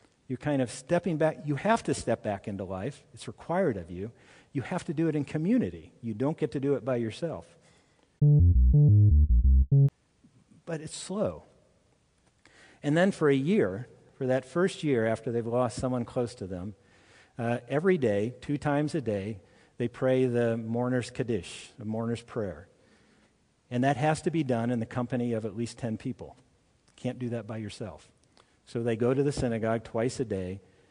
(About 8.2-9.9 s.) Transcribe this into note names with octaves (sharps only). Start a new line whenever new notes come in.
D3
F2
B1
D3
G#2
D2
A#1
C2
C#3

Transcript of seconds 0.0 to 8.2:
You're kind of stepping back. You have to step back into life, it's required of you. You have to do it in community. You don't get to do it by yourself.